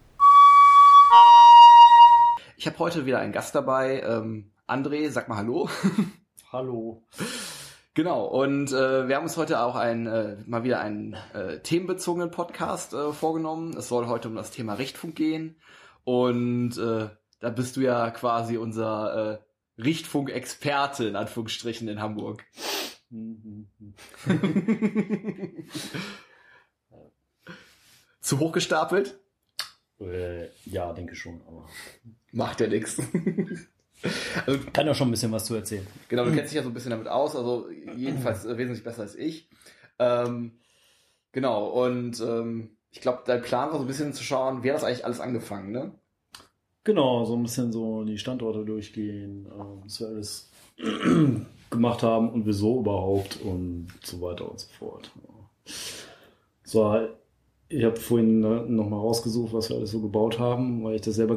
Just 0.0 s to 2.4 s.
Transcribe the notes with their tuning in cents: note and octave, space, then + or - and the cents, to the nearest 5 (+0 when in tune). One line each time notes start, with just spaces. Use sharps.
C#6 +45
A#5 +25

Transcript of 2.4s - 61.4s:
Ich habe heute wieder einen Gast dabei. Ähm, André, sag mal Hallo. Hallo. Genau, und äh, wir haben uns heute auch ein, äh, mal wieder einen äh, themenbezogenen Podcast äh, vorgenommen. Es soll heute um das Thema Richtfunk gehen. Und äh, da bist du ja quasi unser äh, Richtfunk-Experte in Anführungsstrichen in Hamburg. Zu hoch gestapelt? Äh, ja, denke schon, aber. Macht ja nichts. Also, Kann ja schon ein bisschen was zu erzählen. Genau, du kennst dich ja so ein bisschen damit aus, also jedenfalls äh, wesentlich besser als ich. Ähm, genau, und ähm, ich glaube, dein Plan war so ein bisschen zu schauen, wie hat das eigentlich alles angefangen, ne? Genau, so ein bisschen so die Standorte durchgehen, äh, was wir alles gemacht haben und wieso überhaupt und so weiter und so fort. So, ich habe vorhin nochmal rausgesucht, was wir alles so gebaut haben, weil ich das selber